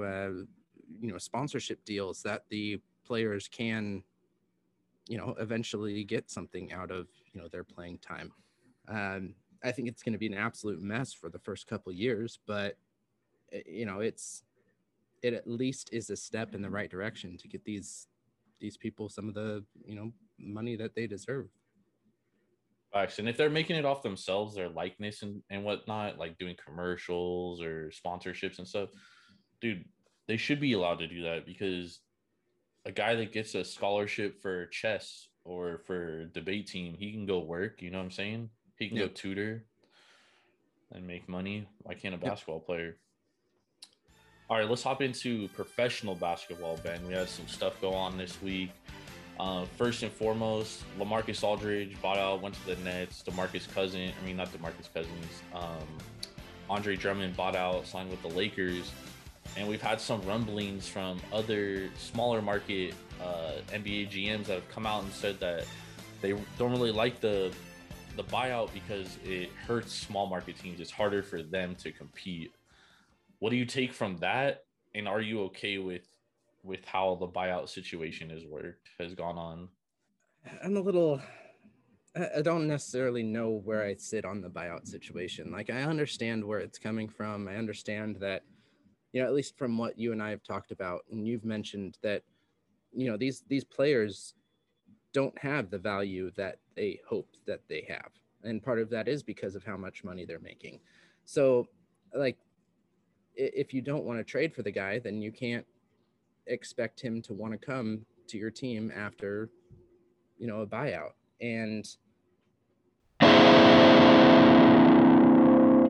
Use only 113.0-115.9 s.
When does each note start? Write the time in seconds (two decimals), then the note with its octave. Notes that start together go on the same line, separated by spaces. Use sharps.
113.22 A#3 C4 D4 E4 G#4 C5